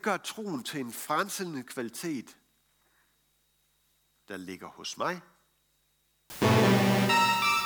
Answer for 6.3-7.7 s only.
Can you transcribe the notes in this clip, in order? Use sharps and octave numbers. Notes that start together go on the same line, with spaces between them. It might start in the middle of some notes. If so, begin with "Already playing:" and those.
G#2 B2 A3
B2 G3
A#5 E6
D6 E6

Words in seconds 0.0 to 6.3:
gør troen til en frelsende kvalitet, der ligger hos mig.